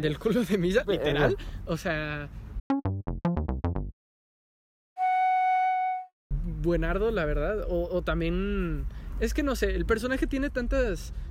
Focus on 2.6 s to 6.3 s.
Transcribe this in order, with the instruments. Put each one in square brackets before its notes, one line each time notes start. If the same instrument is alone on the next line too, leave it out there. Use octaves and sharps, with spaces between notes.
[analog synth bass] C#4
G2
F1
F3
D#2
C2
F2
G1
[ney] F#5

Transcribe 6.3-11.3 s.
buenardo, la verdad. O, o también. Es que no sé, el personaje tiene tantas.